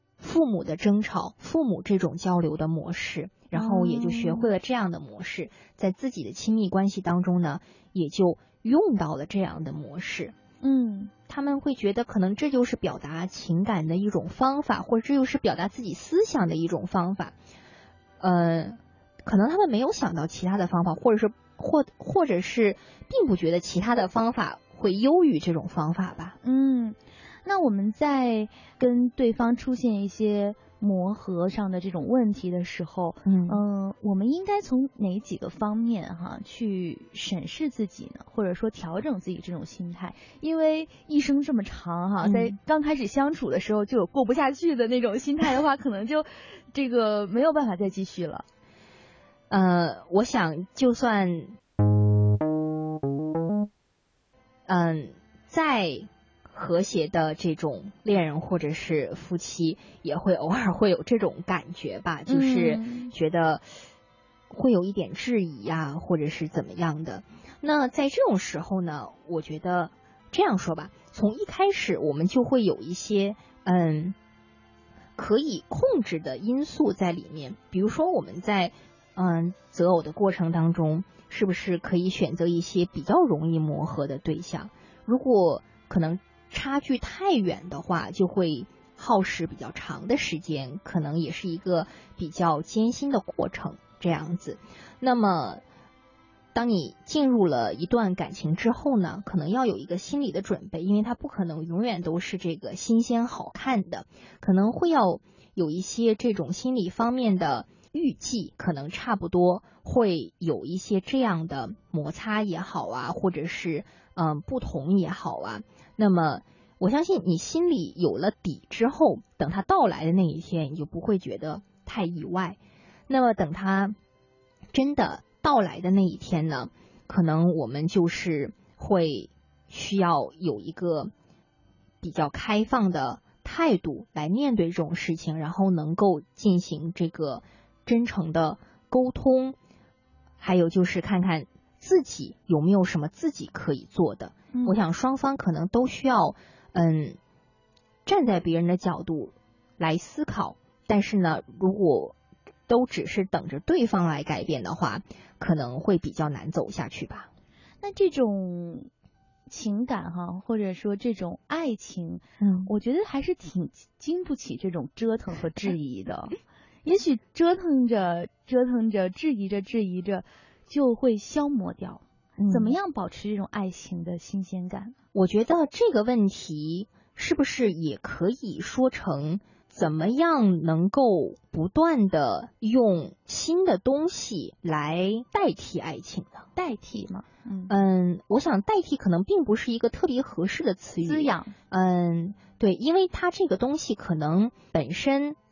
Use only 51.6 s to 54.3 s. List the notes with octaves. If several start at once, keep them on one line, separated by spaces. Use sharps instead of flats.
G#2
D#3
C#3
D#3
E3
G#3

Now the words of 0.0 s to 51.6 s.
父母的争吵，父母这种交流的模式，然后也就学会了这样的模式，在自己的亲密关系当中呢，也就用到了这样的模式。嗯，他们会觉得可能这就是表达情感的一种方法，或者这就是表达自己思想的一种方法。呃，可能他们没有想到其他的方法，或者是或或者是并不觉得其他的方法会优于这种方法吧。嗯。那我们在跟对方出现一些磨合上的这种问题的时候，嗯，我们应该从哪几个方面哈去审视自己呢？或者说调整自己这种心态？因为一生这么长哈，在刚开始相处的时候就有过不下去的那种心态的话， 可能就这个没有办法再继续了。呃，我想就算